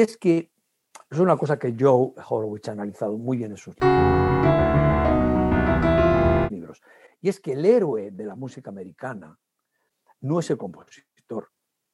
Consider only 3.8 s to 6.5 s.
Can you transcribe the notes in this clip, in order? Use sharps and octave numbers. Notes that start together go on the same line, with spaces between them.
C#3 F#4
F1
F1
C#3
D3 E4
D2
D3
D2
B2 D#4
F#3
F#3
C2
E2 E4
E2 E4
F3 F4
F1